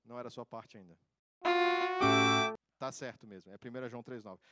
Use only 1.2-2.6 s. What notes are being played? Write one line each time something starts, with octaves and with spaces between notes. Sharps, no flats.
F4 F#4
A2 A3 C#4 G4 E5 G5 D6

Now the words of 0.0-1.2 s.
Não era a sua parte ainda.